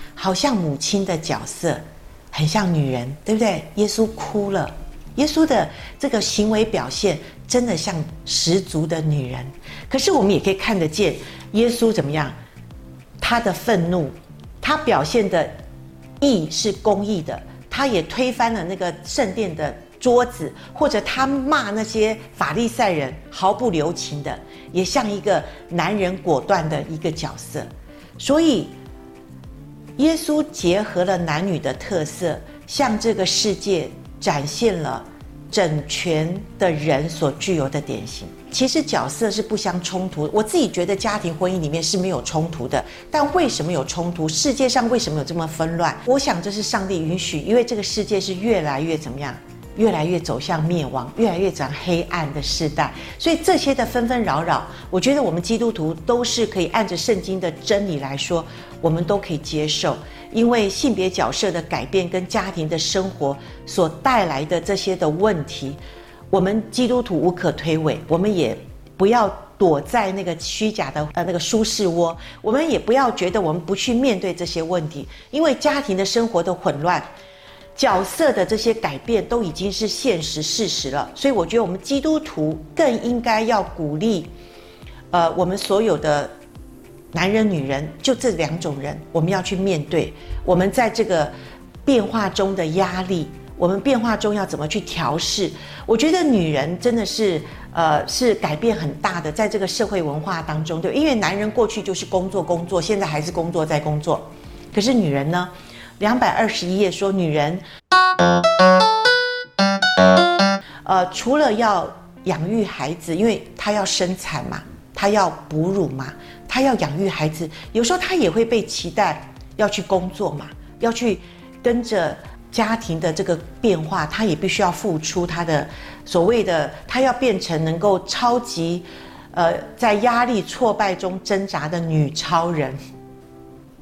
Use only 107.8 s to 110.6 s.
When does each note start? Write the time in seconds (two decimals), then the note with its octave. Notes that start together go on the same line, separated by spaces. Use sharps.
107.92 F#4
108.19 F2
108.44 E5
108.59 F#3
108.80 A4
109.05 B4
109.59 G3
109.82 F#5
109.98 F#2
110.17 F4
110.39 G3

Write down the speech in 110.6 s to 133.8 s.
呃，除了要养育孩子，因为她要生产嘛，她要哺乳嘛，她要养育孩子，有时候她也会被期待。要去工作嘛，要去跟着家庭的这个变化，他也必须要付出他的所谓的，他要变成能够超级，呃，在压力挫败中挣扎的女超人。